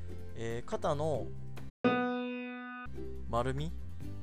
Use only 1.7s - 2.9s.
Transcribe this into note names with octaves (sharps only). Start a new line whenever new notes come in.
B3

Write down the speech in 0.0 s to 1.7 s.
えー、肩の